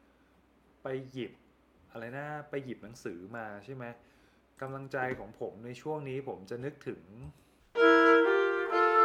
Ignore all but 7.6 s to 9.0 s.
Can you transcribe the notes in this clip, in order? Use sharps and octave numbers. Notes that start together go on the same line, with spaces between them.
E4 A#4
F4 G4
A#4
F4 A4